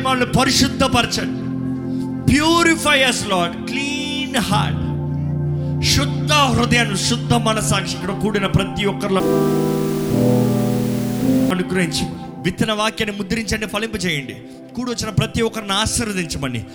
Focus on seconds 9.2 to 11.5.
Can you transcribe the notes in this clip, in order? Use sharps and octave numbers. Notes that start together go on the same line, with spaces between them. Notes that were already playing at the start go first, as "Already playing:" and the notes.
Already playing: D#3 G#3 B3 E4 G4
B2 G#3 B3 D4
F3 A3 C4